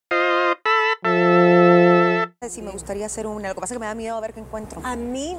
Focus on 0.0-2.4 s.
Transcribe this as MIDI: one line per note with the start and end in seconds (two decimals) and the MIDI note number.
0.11 0.53 65
0.11 0.53 72
0.11 0.53 75
0.66 0.93 69
0.66 0.93 83
0.66 0.93 88
1.05 2.25 53
1.05 2.24 69
1.05 2.24 76